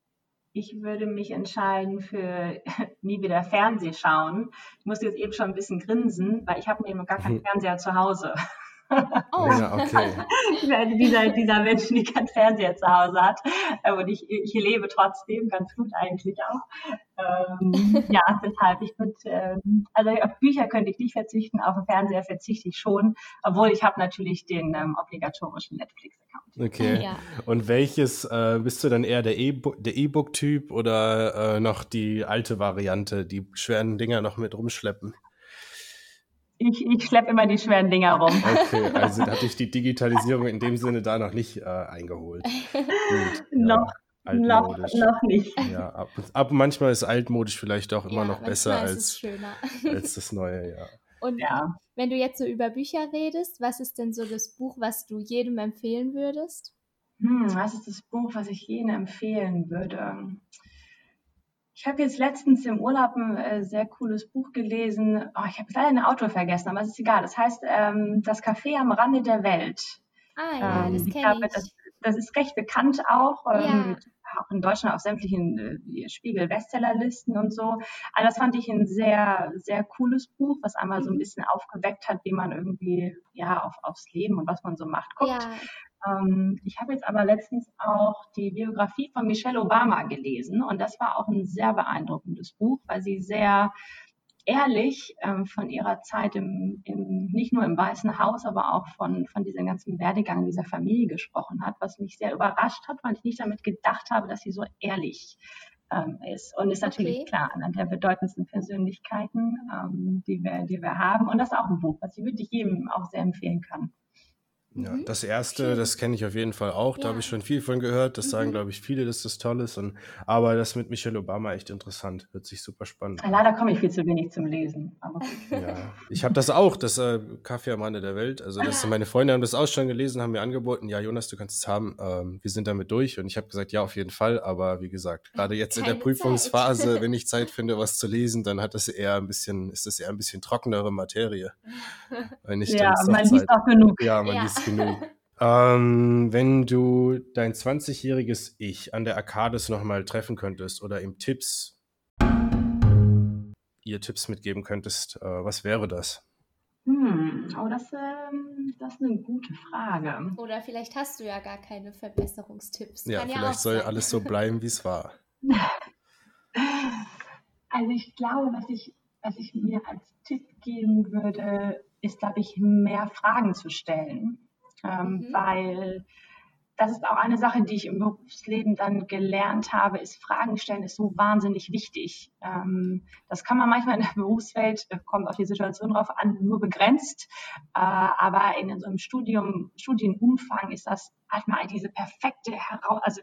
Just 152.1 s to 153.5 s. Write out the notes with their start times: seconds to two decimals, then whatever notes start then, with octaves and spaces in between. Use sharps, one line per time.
152.21 A#3
152.52 A#3
152.82 G#2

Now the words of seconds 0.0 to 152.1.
ich würde mich entscheiden für nie wieder Fernseh schauen. Ich musste jetzt eben schon ein bisschen grinsen, weil ich habe eben gar keinen Fernseher zu Hause. Oh. Ja, okay. dieser, dieser Mensch, der keinen Fernseher zu Hause hat. Und ich, ich lebe trotzdem ganz gut eigentlich auch. Ähm, ja, deshalb, ich würde, ähm, also auf Bücher könnte ich nicht verzichten, auf den Fernseher verzichte ich schon, obwohl ich habe natürlich den ähm, obligatorischen Netflix-Account. Okay. Ja. Und welches, äh, bist du dann eher der E-Book-Typ oder äh, noch die alte Variante, die schweren Dinger noch mit rumschleppen? Ich, ich schleppe immer die schweren Dinger rum. Okay, also hat dich die Digitalisierung in dem Sinne da noch nicht äh, eingeholt. Gut, noch, noch, noch nicht. Ja, ab, ab manchmal ist altmodisch vielleicht auch immer ja, noch besser als, als das Neue, ja. Und ja. wenn du jetzt so über Bücher redest, was ist denn so das Buch, was du jedem empfehlen würdest? Hm, was ist das Buch, was ich jedem empfehlen würde? Ich habe jetzt letztens im Urlaub ein äh, sehr cooles Buch gelesen. Oh, ich habe leider ein Autor vergessen, aber es ist egal. Das heißt ähm, Das Café am Rande der Welt. Ah ja, ähm, das kenne ich. Das, das, ist recht bekannt auch. Ähm, ja. Auch in Deutschland auf sämtlichen äh, Spiegel-Bestsellerlisten und so. Aber das fand ich ein sehr, sehr cooles Buch, was einmal so ein mhm. bisschen aufgeweckt hat, wie man irgendwie ja auf, aufs Leben und was man so macht guckt. Ja. Ähm, ich habe jetzt aber letztens auch die Biografie von Michelle Obama gelesen und das war auch ein sehr beeindruckendes Buch, weil sie sehr ehrlich ähm, von ihrer Zeit im, im, nicht nur im Weißen Haus, aber auch von, von diesem ganzen Werdegang dieser Familie gesprochen hat, was mich sehr überrascht hat, weil ich nicht damit gedacht habe, dass sie so ehrlich ähm, ist. Und ist natürlich okay. klar einer der bedeutendsten Persönlichkeiten, ähm, die, wir, die wir haben. Und das ist auch ein Buch, was ich wirklich jedem auch sehr empfehlen kann. Ja, mhm. das erste, Schön. das kenne ich auf jeden Fall auch. Da ja. habe ich schon viel von gehört. Das mhm. sagen, glaube ich, viele, dass das toll ist. Und, aber das mit Michelle Obama echt interessant. Hört sich super spannend an. Leider komme ich viel zu wenig zum Lesen. Aber ja, ich habe das auch, das äh, Kaffee am Rande der Welt. Also das, meine Freunde haben das auch schon gelesen, haben mir angeboten, ja, Jonas, du kannst es haben. Ähm, wir sind damit durch. Und ich habe gesagt, ja, auf jeden Fall. Aber wie gesagt, gerade jetzt Keine in der Prüfungsphase, wenn ich Zeit finde, was zu lesen, dann hat das eher ein bisschen, ist das eher ein bisschen trockenere Materie. Wenn ich ja, man liest auch genug. Ja, man ja. liest genug. Ähm, wenn du dein 20-jähriges Ich an der Arcades nochmal treffen könntest oder ihm Tipps,